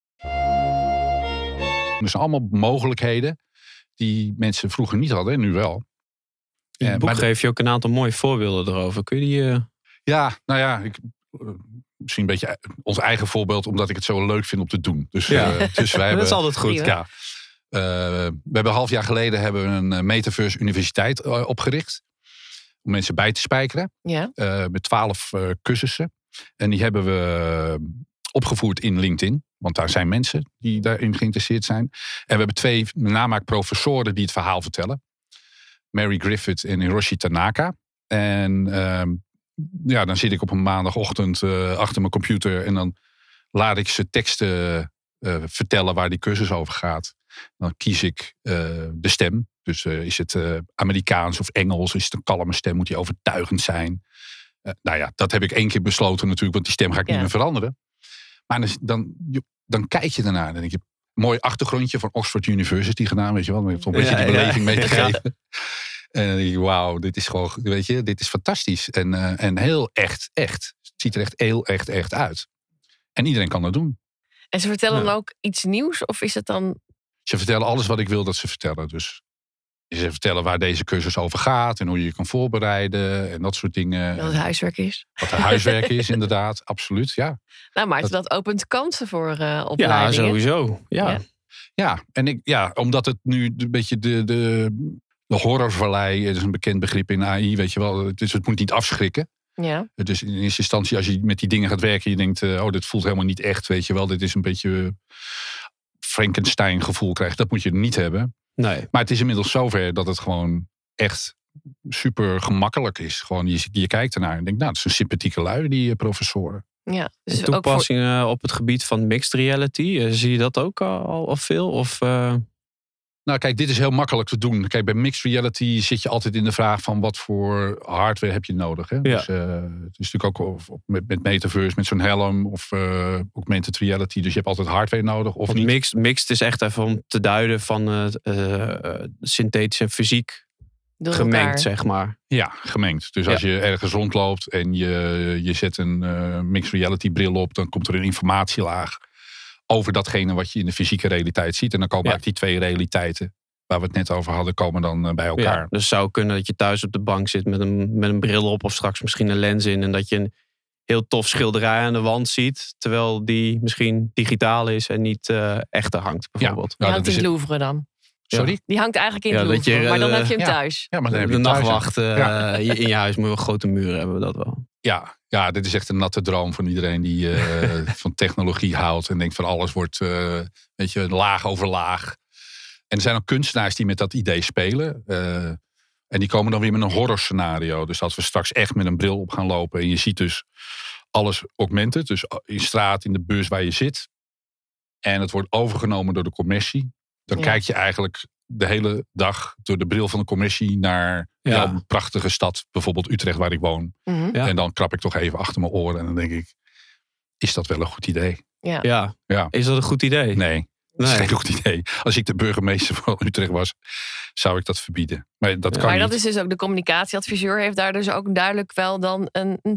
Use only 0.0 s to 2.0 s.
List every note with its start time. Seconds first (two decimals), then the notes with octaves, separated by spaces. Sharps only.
0.23 C#2 F5
1.22 A#4
1.59 C#5 A5